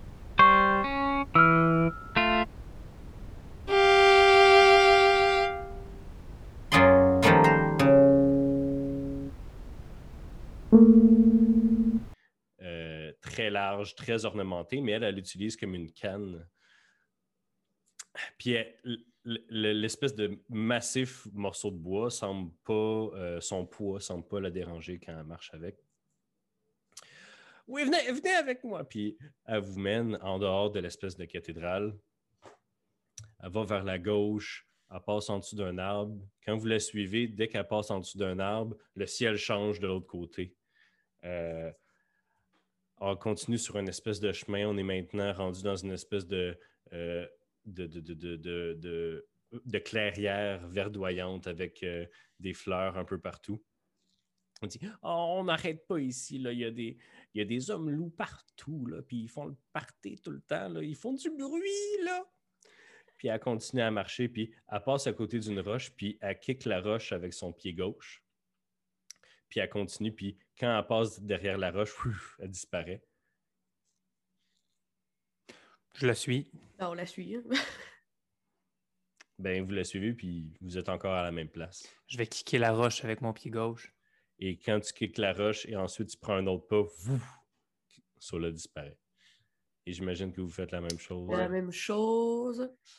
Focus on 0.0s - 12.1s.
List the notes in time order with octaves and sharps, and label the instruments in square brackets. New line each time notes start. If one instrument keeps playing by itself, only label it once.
[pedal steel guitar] G3 C5 [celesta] C#6
[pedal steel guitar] C#4
[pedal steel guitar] E3 [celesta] E6 F6
[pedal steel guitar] A3 F4
[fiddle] G4 F5
[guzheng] F#2 F#3 F4 G#4 D5 C6
D#3 F3 G3 A3 A#3 F4
C5 A#5
C#3
[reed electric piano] A3 A#3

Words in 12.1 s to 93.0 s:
Euh, très large, très ornementée, mais elle, l'utilise comme une canne. Puis l'espèce de massif morceau de bois semble pas, euh, son poids semble pas la déranger quand elle marche avec. Oui, venez, avec moi. Puis elle vous mène en dehors de l'espèce de cathédrale. Elle va vers la gauche, elle passe en dessous d'un arbre. Quand vous la suivez, dès qu'elle passe en dessous d'un arbre, le ciel change de l'autre côté. Euh, on continue sur une espèce de chemin. On est maintenant rendu dans une espèce de, euh, de- de- de clairière verdoyante avec euh, des fleurs un peu partout. On dit Oh, on n'arrête pas ici. Là. Il, y a des, il y a des hommes loups partout. Là, puis ils font le party tout le temps. Là. Ils font du bruit. Là. Puis elle continue à marcher. Puis elle passe à côté d'une roche. Puis elle kick la roche avec son pied gauche. Puis elle continue. Puis quand elle passe derrière la roche, elle disparaît. Je la suis. Ah, on la suit. hein? Ben, vous la suivez. Puis vous êtes encore à la même place. Je vais kicker la roche avec mon pied gauche. Et quand tu kicks la roche et ensuite tu prends un autre pas, vous, Sola disparaît. Et j'imagine que vous faites la même chose. La même chose.